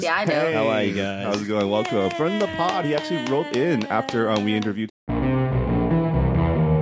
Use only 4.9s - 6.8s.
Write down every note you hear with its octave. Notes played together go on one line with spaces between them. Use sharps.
A#1
C3
B1
A#1
E3
C2
E2
D#2